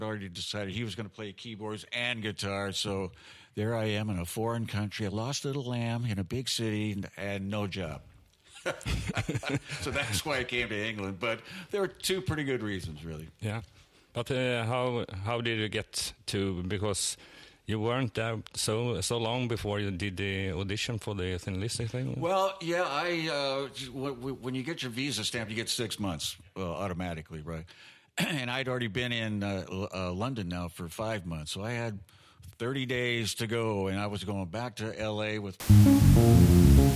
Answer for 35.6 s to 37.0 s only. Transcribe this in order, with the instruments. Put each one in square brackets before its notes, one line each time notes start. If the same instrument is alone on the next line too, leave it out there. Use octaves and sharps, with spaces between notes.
[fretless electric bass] G#2
C#4
F#1
A#2
F2
F2
C#2
C#3